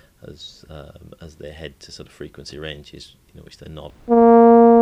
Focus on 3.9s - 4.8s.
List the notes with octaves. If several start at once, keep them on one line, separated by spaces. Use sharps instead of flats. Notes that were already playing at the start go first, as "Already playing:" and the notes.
A#3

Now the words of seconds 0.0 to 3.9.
as um, as they head to sort of frequency ranges, you know, which they're not